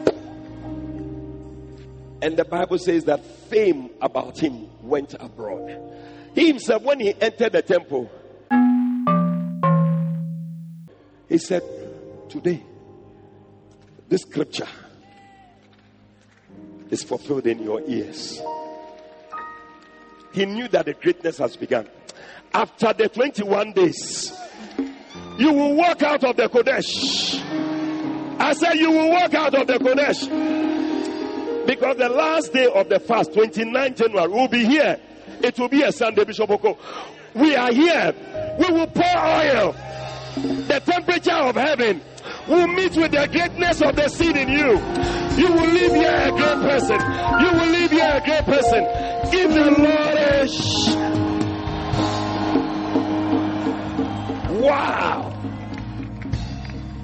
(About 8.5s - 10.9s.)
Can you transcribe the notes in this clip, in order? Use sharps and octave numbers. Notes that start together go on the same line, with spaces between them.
B3
F3
E3